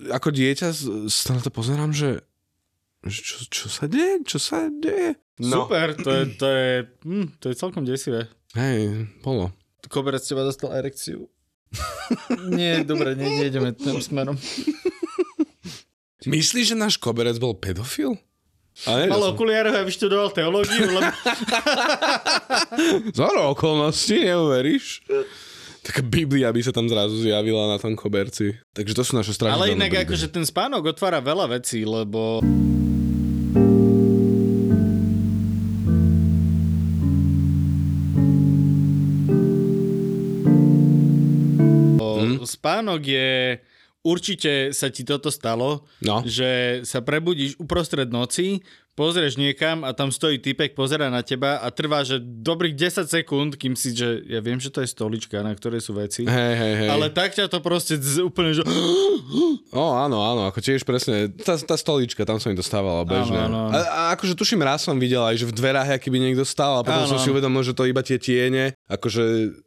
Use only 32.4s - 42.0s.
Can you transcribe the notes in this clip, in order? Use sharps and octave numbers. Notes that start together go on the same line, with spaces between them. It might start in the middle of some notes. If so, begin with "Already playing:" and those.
D2 C#3 G3 A#3 D4
A2 G3 A#3 C#4 G4
G1 G2 F3 A3
F2 E3 A3
F2 D3 G3 C#4
G2 D3 G3 C#4
C#3 F3 A3 D4 G4
D3 F3 A#3 D4
D3 A3 E4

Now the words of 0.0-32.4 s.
ako dieťa sa na to pozerám, že že čo, čo sa deje? Čo sa deje? No. Super, to je, to je, hm, to je celkom desivé. Hej, bolo. Koberec teba dostal erekciu. Nie, dobre, ne, nejdeme tým smerom. Myslíš, že náš koberec bol pedofil? Ale Ale okuliare ja vyštudoval teológiu, lebo Zoro okolností, neuveríš? Taká Biblia by sa tam zrazu zjavila na tom koberci. Takže to sú naše strašidelné Ale inak príbehy. akože ten spánok otvára veľa vecí, lebo